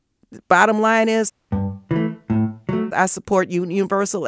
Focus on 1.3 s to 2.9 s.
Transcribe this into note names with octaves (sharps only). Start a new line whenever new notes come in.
G2
E3 A3
A2
F#3 A3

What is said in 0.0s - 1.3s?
bottom line is